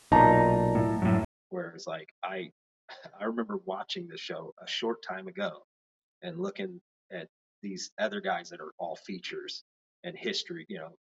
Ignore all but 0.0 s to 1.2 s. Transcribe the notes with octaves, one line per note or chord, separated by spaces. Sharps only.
B1 A#2 D#4 A5 A#5
A2
F#2 A2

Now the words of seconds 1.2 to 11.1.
Whereas like I I remember watching the show a short time ago and looking at these other guys that are all features and history, you know,